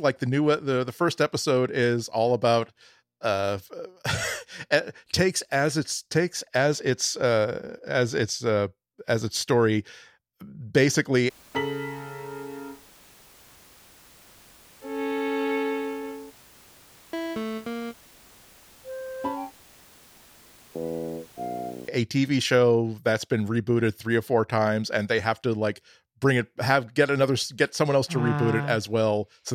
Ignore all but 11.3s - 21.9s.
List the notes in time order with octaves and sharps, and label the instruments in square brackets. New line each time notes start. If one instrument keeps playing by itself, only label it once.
[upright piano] C#3 A4 A#5 B6 F#7
[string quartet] C#4 A4
[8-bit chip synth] E4
A3
A#3
[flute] C5
[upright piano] C#4 A5 B5
[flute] G5
[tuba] E2 [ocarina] B4
[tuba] B1 [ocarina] F5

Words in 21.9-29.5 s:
a tv show that's been rebooted three or four times and they have to like bring it have get another get someone else to reboot it Ah. as well so